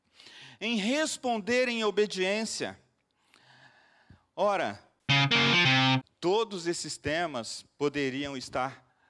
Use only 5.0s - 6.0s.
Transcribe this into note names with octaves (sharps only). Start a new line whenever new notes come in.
C#3
C#3 A#3
F3
C3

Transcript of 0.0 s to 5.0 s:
Em responder em obediência. Ora,